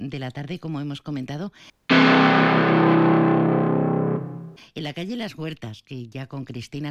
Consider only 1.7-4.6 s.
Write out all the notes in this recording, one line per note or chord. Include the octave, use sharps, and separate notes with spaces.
C3 E3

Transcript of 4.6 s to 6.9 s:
en la calle Las Huertas, que ya con Cristina